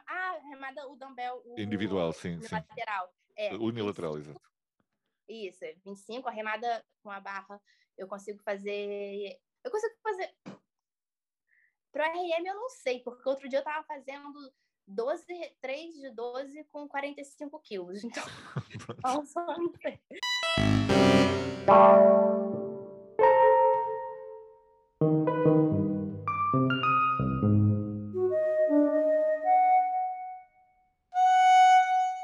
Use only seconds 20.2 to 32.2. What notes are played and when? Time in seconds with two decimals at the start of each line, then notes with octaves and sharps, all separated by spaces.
20.23 B5
20.43 E5
20.57 G#1
20.89 F#2 C3 G3
21.68 G3 A3
23.19 A4 C5 A#5
25.01 D#3
25.27 B4
25.46 D#3
25.72 G2
26.28 D6
26.54 C3
26.70 F6
26.83 D#6
27.19 C2
27.43 G#2
28.14 F#4
28.31 D#5
28.69 D4
28.91 D#5
29.44 F#5
31.15 F#5